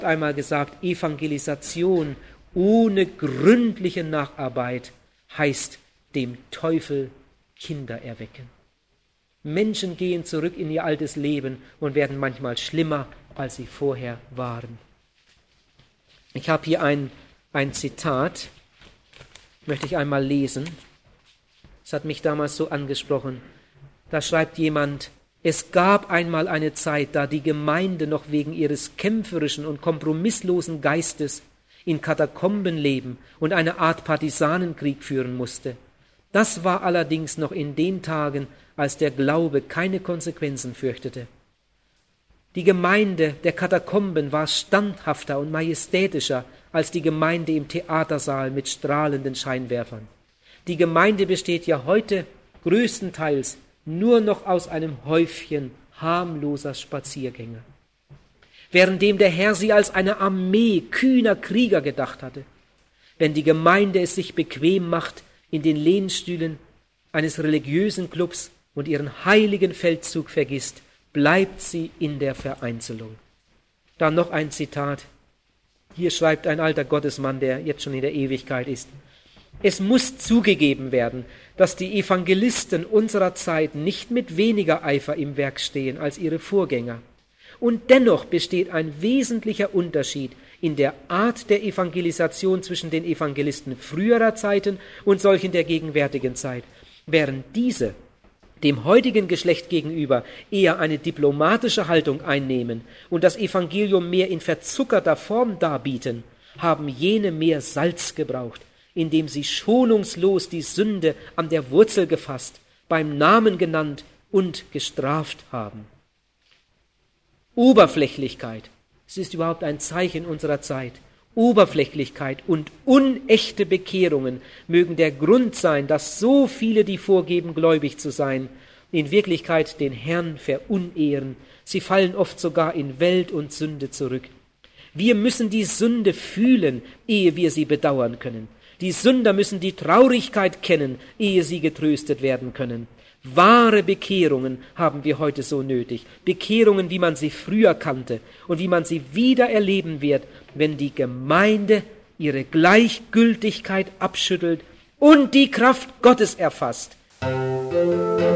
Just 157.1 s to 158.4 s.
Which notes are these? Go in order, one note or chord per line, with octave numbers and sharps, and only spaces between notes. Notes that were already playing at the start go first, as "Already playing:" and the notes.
C3
F3
A3
F3 A3 C#4